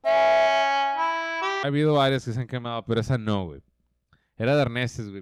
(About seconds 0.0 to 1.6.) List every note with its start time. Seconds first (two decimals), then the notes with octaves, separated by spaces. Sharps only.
0.05 C#4 E5
0.96 E4
1.42 G4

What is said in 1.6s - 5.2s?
habido varias que se han quemado, pero esa no, güey. Era de arneses, güey.